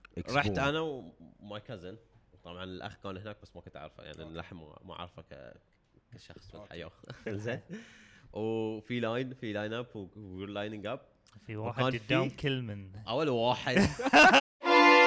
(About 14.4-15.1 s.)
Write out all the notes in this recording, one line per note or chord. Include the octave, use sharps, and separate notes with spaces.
D4 F4 B4 F5 A5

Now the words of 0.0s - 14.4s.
رحت أنا و my cousin. طبعا الأخ كان هناك بس ما كنت أعرفه يعني للحين ما ما أعرفه ك كشخص في الحياة. زين وفي line في line up we're lining up في واحد قدام كل من. اول واحد.